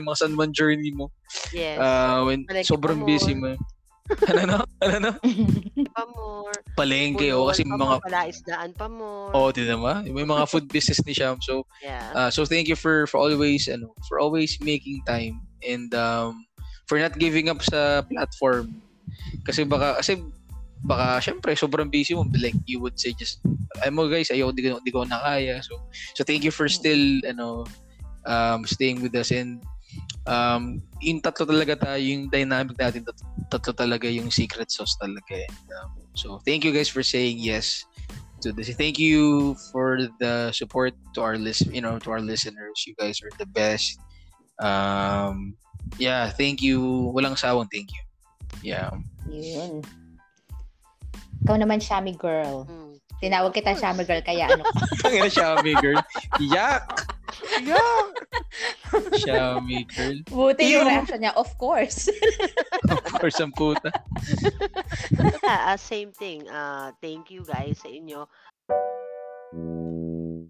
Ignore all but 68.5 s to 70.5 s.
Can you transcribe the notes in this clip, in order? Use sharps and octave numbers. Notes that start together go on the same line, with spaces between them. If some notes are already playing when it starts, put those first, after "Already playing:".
B4 D5 F#5
E2